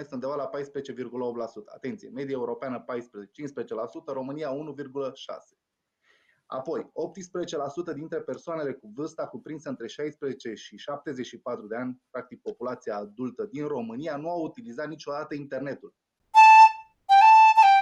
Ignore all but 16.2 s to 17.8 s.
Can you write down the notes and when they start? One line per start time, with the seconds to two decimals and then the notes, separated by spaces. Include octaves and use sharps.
16.35 A5
17.09 G5
17.21 A5
17.56 A5
17.63 G5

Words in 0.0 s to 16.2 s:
este undeva la 14,8%. Atenție, media europeană 14, 15%, România 1,6%. Apoi, 18% dintre persoanele cu vârsta cuprinsă între 16 și 74 de ani, practic populația adultă din România, nu au utilizat niciodată internetul.